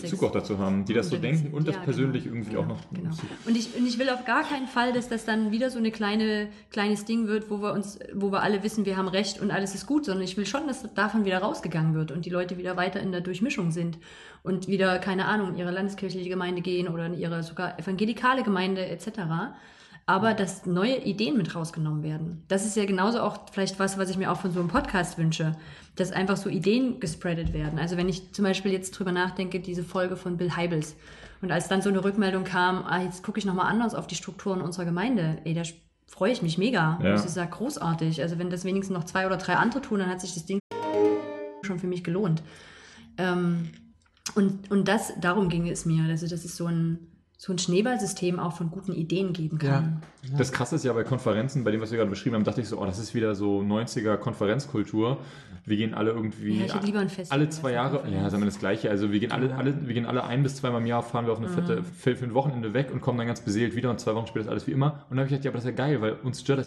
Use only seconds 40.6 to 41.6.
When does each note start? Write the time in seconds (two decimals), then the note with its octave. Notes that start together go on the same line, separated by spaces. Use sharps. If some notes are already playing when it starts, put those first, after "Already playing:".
40.71 A#4
40.82 D#4
40.94 G#4
41.05 D4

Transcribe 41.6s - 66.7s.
schon für mich gelohnt. Ähm, und, und das, darum ging es mir, also dass es so ein, so ein Schneeballsystem auch von guten Ideen geben kann. Das krasse ist ja bei Konferenzen, bei dem, was wir gerade beschrieben haben, dachte ich so, oh, das ist wieder so 90er Konferenzkultur. Wir gehen alle irgendwie Ja, ich hätte lieber ein Festival alle zwei Jahre, ja, sagen wir das gleiche. Also wir gehen alle, alle, wir gehen alle ein bis zweimal im Jahr, fahren wir auf eine Mhm. fette, für, ein Wochenende weg und kommen dann ganz beseelt wieder und zwei Wochen später ist alles wie immer. Und dann habe ich gedacht, ja, aber das ist ja geil, weil uns stört das